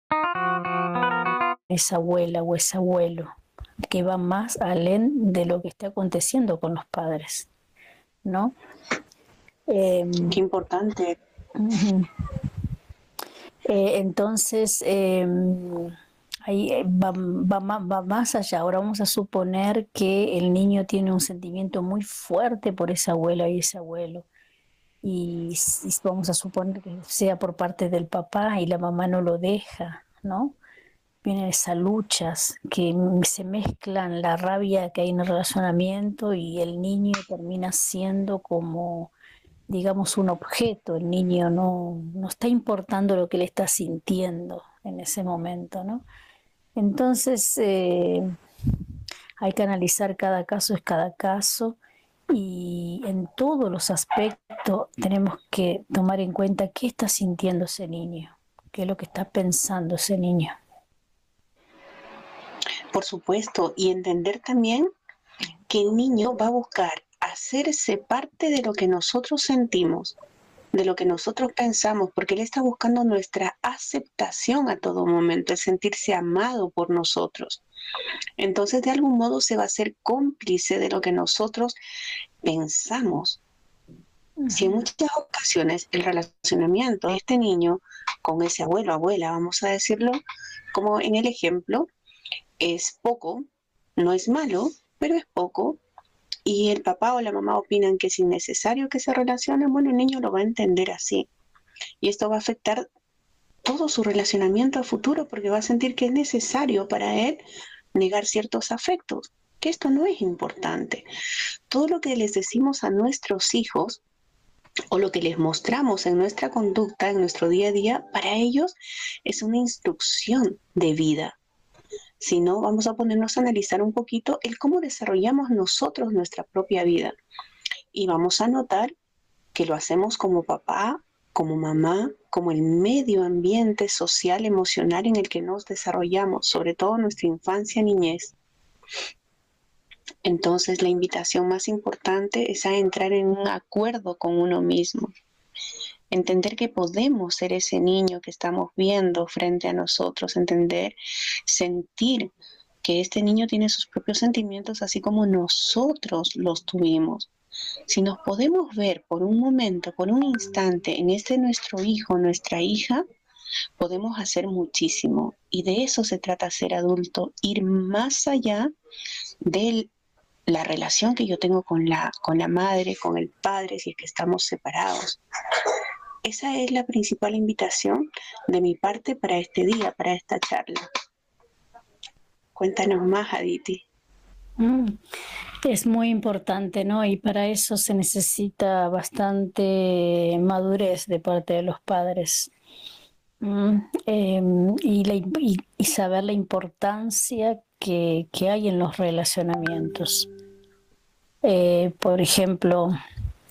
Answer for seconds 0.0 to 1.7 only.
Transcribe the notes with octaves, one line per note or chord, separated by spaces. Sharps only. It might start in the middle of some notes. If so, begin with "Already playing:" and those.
D#4
F4
F3 F#4
F3 F#4
B3
B4
A#4
B3 F#4
F4